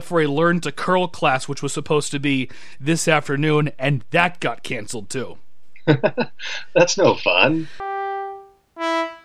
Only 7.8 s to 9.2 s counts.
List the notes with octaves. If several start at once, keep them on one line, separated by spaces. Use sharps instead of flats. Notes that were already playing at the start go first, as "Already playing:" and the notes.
Already playing: G4
E4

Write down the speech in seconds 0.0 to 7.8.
for a Learn to Curl class, which was supposed to be this afternoon, and that got canceled too. That's no fun.